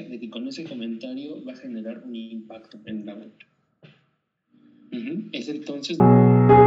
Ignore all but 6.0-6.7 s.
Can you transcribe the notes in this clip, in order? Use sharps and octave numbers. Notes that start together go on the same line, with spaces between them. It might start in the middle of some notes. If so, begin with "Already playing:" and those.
Already playing: B2 F#3 G#4
G#4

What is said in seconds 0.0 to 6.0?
de que con ese comentario va a generar un impacto en la otra. Es entonces